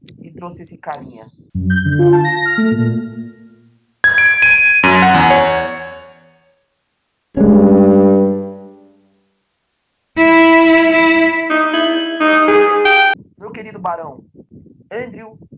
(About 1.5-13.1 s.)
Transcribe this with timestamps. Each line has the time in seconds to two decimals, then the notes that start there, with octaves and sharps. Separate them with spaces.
1.54 F#2
1.70 G6
1.85 D3
1.99 F4
2.12 A5
2.24 A#6
2.46 F6
2.58 A3
2.71 A#2
4.04 G#6
4.18 D7
4.42 D#7
4.83 F#2
5.02 F#5
5.14 E2
5.30 C#5
7.37 G2 G#3 C#4
10.17 E4
10.92 E4
11.50 D#4
11.73 E4
12.20 D#4
12.48 G#4
12.85 G5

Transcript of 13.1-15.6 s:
Meu querido Barão, Andrew